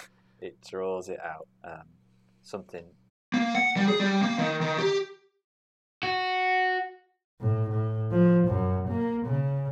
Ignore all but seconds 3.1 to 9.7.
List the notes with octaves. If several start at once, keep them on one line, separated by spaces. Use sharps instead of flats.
A#3
F#5
G3
G#4
G3
A#3
D#3
D#3
G4
F#4
A2
A2
F3
F#2
A#3
C#3